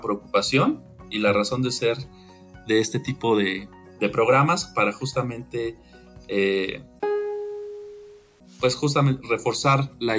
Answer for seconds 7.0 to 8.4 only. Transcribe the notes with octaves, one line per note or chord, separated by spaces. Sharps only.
G#4